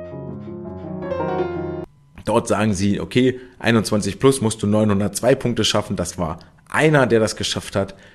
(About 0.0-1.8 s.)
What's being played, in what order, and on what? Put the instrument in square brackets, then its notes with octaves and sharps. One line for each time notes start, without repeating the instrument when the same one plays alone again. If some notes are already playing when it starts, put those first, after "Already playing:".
Already playing: [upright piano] F2 D#5
C#3 F#3
G#2
F3
F#2
D#3 F#3
F2 C#5
C5
D#3 F#3 A#4
F#4
F2 F4
D#3 F#3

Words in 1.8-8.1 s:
Dort sagen sie, okay, 21 plus musst du 902 Punkte schaffen. Das war einer, der das geschafft hat,